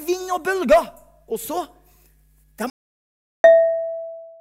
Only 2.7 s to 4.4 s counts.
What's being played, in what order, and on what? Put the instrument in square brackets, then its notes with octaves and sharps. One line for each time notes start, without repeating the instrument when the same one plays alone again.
[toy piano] E5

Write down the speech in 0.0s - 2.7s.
vind og bølger. Og så de